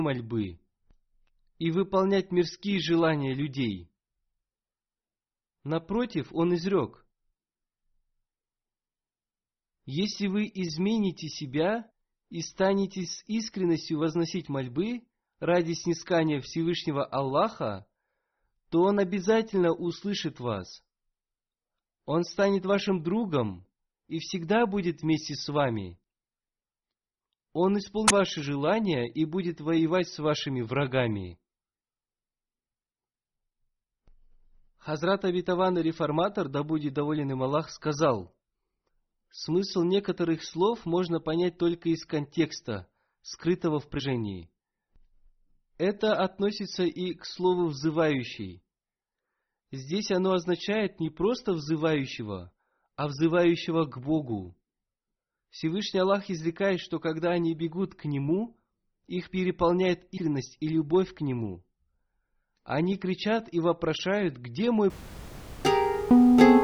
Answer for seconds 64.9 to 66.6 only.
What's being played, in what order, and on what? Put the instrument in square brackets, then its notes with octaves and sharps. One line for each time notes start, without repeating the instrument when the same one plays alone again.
[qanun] G4 G#4 A#4
[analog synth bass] B3
[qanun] A3 C4 G#4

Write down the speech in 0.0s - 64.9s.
мольбы и выполнять мирские желания людей. Напротив, Он изрек, «Если вы измените себя и станете с искренностью возносить мольбы ради снискания Всевышнего Аллаха, то Он обязательно услышит вас. Он станет вашим другом и всегда будет вместе с вами. Он исполнит ваши желания и будет воевать с вашими врагами. Хазрат Абитаван реформатор, да будет доволен им Аллах, сказал, смысл некоторых слов можно понять только из контекста, скрытого в прижении. Это относится и к слову «взывающий». Здесь оно означает не просто взывающего, а взывающего к Богу. Всевышний Аллах извлекает, что когда они бегут к Нему, их переполняет искренность и любовь к Нему. Они кричат и вопрошают, где мой